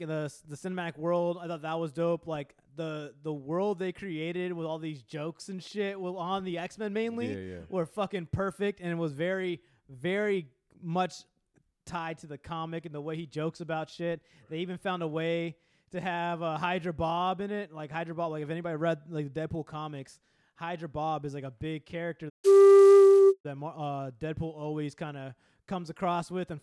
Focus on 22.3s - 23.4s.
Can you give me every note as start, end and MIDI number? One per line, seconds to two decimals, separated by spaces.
22.45 23.28 67